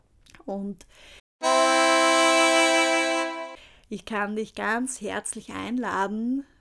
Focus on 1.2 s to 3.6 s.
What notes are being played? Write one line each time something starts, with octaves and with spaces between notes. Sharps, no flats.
C4 E4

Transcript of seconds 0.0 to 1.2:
Und